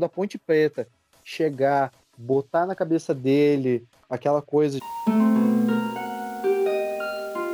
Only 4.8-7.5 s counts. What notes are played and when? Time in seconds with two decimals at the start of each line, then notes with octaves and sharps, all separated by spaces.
4.81 A#5
5.06 A3
5.20 C4
5.35 B2
5.68 A#4
5.96 F#5
6.44 G4
6.66 D#5
7.00 F6
7.35 F4